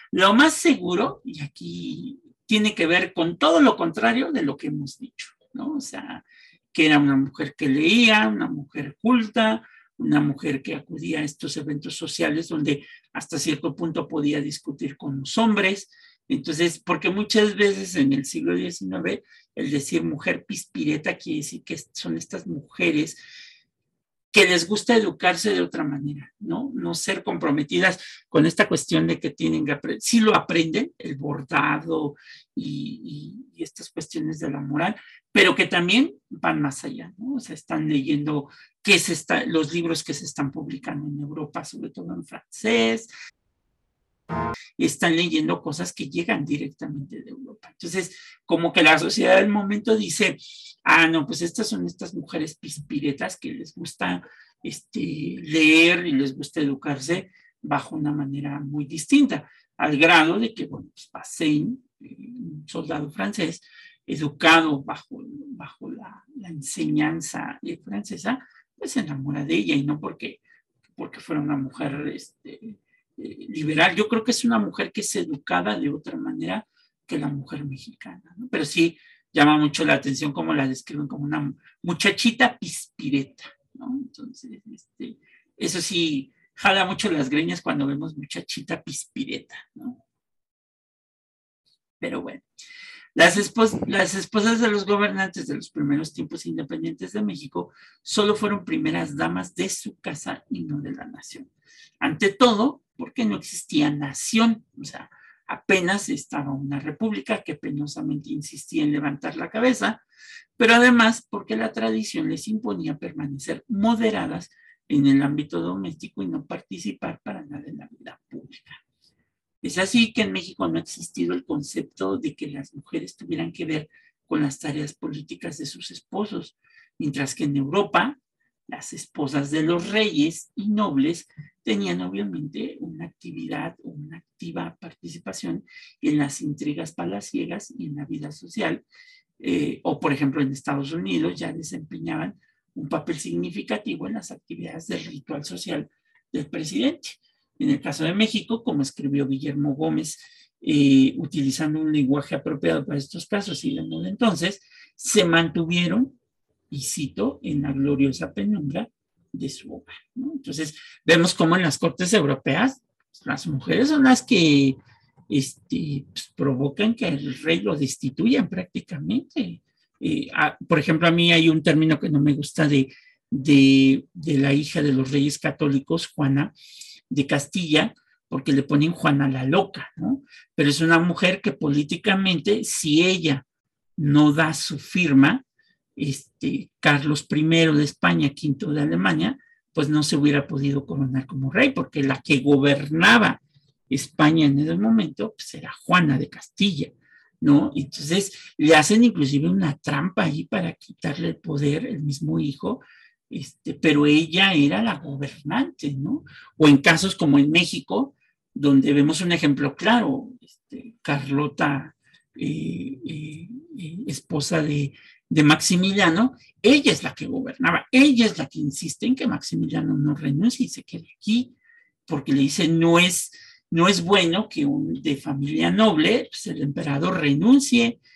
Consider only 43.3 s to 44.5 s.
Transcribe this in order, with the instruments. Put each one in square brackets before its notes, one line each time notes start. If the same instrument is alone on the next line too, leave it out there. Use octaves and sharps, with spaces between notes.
[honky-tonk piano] E2 A#2 A3 [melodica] F4 G#4 A#4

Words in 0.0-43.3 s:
Lo más seguro, y aquí tiene que ver con todo lo contrario de lo que hemos dicho, ¿no? O sea, que era una mujer que leía, una mujer culta, una mujer que acudía a estos eventos sociales donde hasta cierto punto podía discutir con los hombres. Entonces, porque muchas veces en el siglo XIX el decir mujer pispireta quiere decir que son estas mujeres que les gusta educarse de otra manera, ¿no? No ser comprometidas con esta cuestión de que tienen que aprender, sí lo aprenden, el bordado y, estas cuestiones de la moral, pero que también van más allá, ¿no? O sea, están leyendo qué se está, los libros que se están publicando en Europa, sobre todo en francés,